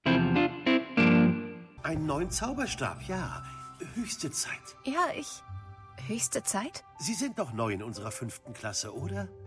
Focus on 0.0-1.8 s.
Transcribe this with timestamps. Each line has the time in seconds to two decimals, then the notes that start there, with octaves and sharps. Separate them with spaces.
0.06 E2 C3 F3 C4 E4
0.36 D4 F4
0.66 C4 E4
0.97 G2 F3 A#3 D4